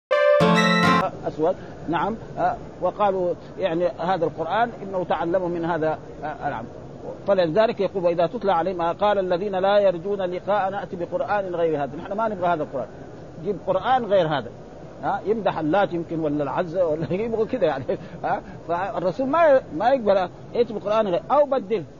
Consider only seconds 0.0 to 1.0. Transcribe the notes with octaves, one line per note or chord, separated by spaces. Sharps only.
C5 D5
F3 A3 C#5
E6 A#6 B6
C4 C#4 F4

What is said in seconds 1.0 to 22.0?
أسود. نعم. آه، وقالوا يعني هذا القرآن إنه تعلمه من هذا آه، العبد فلذلك يقول وإذا تتلى عليهم قال الذين لا يرجون لقاء ناتي بقرآن غير هذا. نحن ما نبغى هذا القرآن. جيب قرآن غير هذا. ها يمدح اللات يمكن ولا العزة ولا يبغى كذا يعني. ها فالرسول ما ما يقبل يأتي بقرآن غير أو بدل.